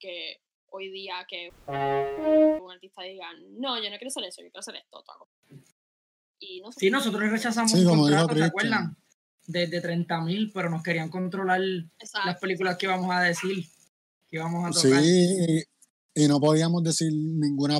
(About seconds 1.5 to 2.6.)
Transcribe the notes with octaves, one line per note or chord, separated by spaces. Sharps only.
C#3
D#4